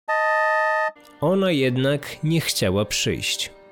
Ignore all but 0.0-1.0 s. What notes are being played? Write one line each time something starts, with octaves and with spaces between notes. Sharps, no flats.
D#5 A5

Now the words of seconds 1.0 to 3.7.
Ona jednak nie chciała przyjść.